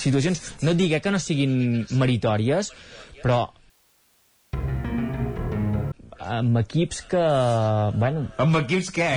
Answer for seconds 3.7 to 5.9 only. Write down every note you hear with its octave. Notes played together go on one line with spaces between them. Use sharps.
C2
A#2
A#3
C3
A#1
D#1
G#2
C#2